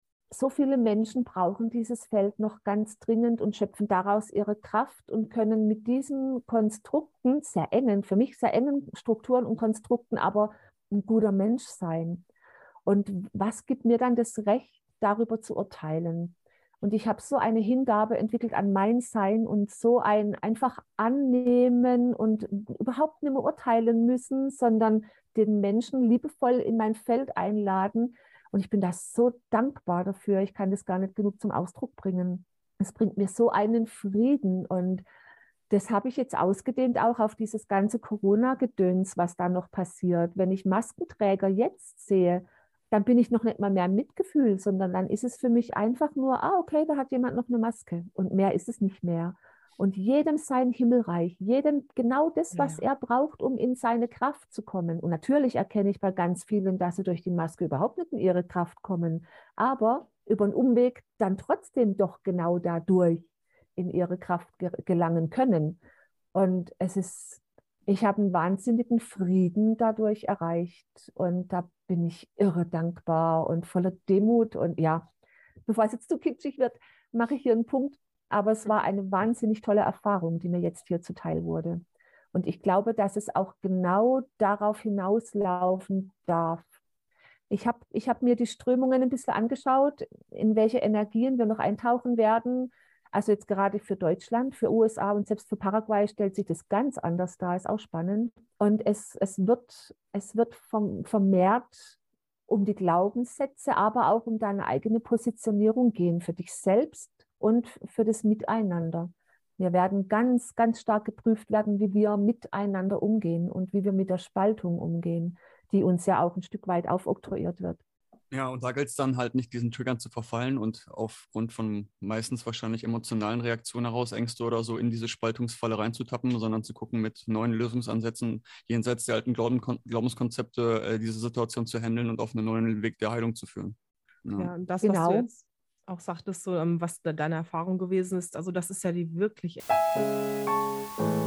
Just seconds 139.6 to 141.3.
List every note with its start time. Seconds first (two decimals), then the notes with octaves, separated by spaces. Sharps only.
139.69 E5 G#5
139.95 C#3 G#3
140.47 A5 C#6
140.98 A2 E3 G#3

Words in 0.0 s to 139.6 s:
so viele Menschen brauchen dieses Feld noch ganz dringend und schöpfen daraus ihre Kraft und können mit diesen Konstrukten, sehr engen, für mich sehr engen Strukturen und Konstrukten, aber ein guter Mensch sein. Und was gibt mir dann das Recht, darüber zu urteilen? Und ich habe so eine Hingabe entwickelt an mein Sein und so ein einfach annehmen und überhaupt nicht mehr urteilen müssen, sondern den Menschen liebevoll in mein Feld einladen. Und ich bin da so dankbar dafür. Ich kann das gar nicht genug zum Ausdruck bringen. Es bringt mir so einen Frieden und das habe ich jetzt ausgedehnt auch auf dieses ganze Corona-Gedöns, was da noch passiert. Wenn ich Maskenträger jetzt sehe, dann bin ich noch nicht mal mehr Mitgefühl, sondern dann ist es für mich einfach nur, ah, okay, da hat jemand noch eine Maske und mehr ist es nicht mehr. Und jedem sein Himmelreich, jedem genau das, was ja. er braucht, um in seine Kraft zu kommen. Und natürlich erkenne ich bei ganz vielen, dass sie durch die Maske überhaupt nicht in ihre Kraft kommen, aber über einen Umweg dann trotzdem doch genau dadurch in ihre Kraft gelangen können. Und es ist ich habe einen wahnsinnigen Frieden dadurch erreicht und da bin ich irre dankbar und voller Demut und ja, bevor es jetzt zu kitschig wird, mache ich hier einen Punkt. Aber es war eine wahnsinnig tolle Erfahrung, die mir jetzt hier zuteil wurde. Und ich glaube, dass es auch genau darauf hinauslaufen darf. Ich habe ich hab mir die Strömungen ein bisschen angeschaut, in welche Energien wir noch eintauchen werden. Also jetzt gerade für Deutschland, für USA und selbst für Paraguay stellt sich das ganz anders dar, ist auch spannend. Und es, es wird, es wird vom, vermehrt um die Glaubenssätze, aber auch um deine eigene Positionierung gehen für dich selbst und für das Miteinander. Wir werden ganz, ganz stark geprüft werden, wie wir miteinander umgehen und wie wir mit der Spaltung umgehen, die uns ja auch ein Stück weit aufoktroyiert wird. Ja, und da gilt es dann halt nicht, diesen Triggern zu verfallen und aufgrund von meistens wahrscheinlich emotionalen Reaktionen heraus, Ängste oder so, in diese Spaltungsfalle reinzutappen, sondern zu gucken, mit neuen Lösungsansätzen jenseits der alten Glauben, Glaubenskonzepte äh, diese Situation zu handeln und auf einen neuen Weg der Heilung zu führen. Ja, ja das, genau. was du jetzt auch sagtest, so, ähm, was deine Erfahrung gewesen ist, also das ist ja die wirklich